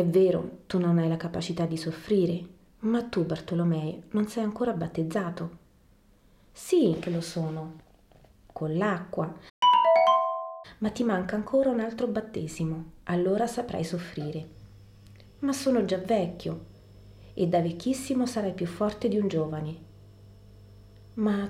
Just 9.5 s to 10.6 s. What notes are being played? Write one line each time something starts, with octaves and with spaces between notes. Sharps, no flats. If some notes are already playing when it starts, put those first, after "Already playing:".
B5
A#5
E5
F#5
C6